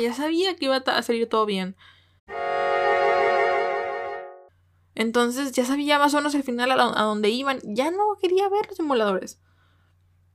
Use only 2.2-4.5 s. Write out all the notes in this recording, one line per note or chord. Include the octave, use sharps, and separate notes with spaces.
F#4 G#4 A#4 C#5 F5 F#5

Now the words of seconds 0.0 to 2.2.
Ya sabía que iba a salir todo bien.